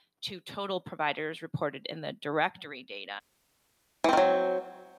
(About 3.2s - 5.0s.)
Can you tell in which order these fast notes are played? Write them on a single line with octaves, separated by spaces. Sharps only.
E3 C4 D#3 F#3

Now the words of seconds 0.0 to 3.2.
to total providers reported in the directory data.